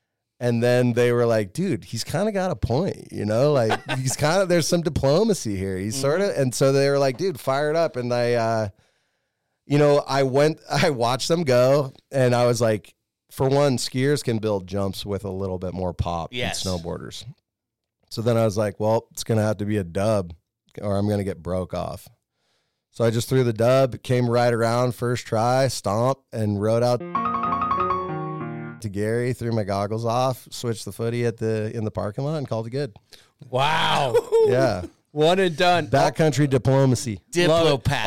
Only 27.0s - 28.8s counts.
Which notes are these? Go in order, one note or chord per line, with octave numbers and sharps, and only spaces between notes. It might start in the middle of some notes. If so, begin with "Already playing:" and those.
Already playing: F3
A#3 C#6
D#6
C#6
F2 D#6
C#6
D#6
C#6
F#3 D#6
C#6
D#3
A#2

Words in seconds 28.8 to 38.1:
to Gary, threw my goggles off, switched the footy at the in the parking lot, and called it good. Wow. Yeah, One and done. backcountry diplomacy. Love. Diplopat.